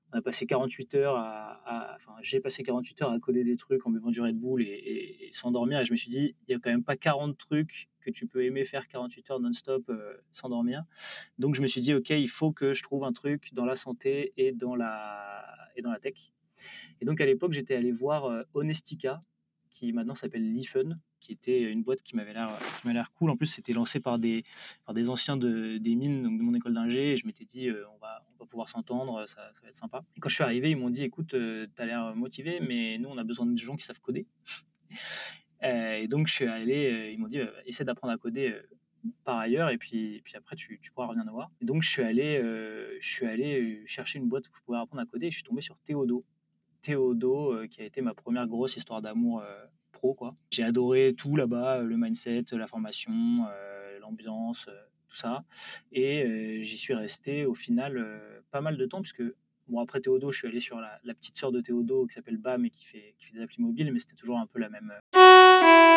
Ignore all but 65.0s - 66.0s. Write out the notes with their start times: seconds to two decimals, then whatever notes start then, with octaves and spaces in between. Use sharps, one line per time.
65.15 F#4
65.64 E4